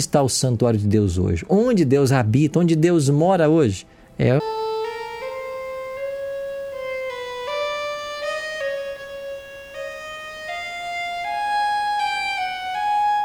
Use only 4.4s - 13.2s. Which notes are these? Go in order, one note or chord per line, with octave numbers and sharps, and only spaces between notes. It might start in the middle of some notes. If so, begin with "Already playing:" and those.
Already playing: A4
A#4
C5
C#5
C5
B4
D5
D#5
C#5
C#5
D#5
F5
G#5
G5
F#5
G#5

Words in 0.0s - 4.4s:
está o santuário de Deus hoje? Onde Deus habita? Onde Deus mora hoje? É